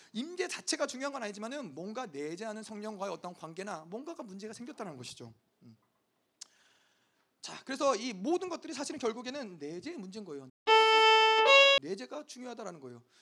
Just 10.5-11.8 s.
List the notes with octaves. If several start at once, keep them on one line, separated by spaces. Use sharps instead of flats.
A4
C#5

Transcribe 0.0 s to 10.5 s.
임재 자체가 중요한 건 아니지만은 뭔가 내재하는 성령과의 어떤 관계나 뭔가가 문제가 생겼다는 것이죠. 자, 그래서 이 모든 것들이 사실은 결국에는 내재의 문제인 거예요.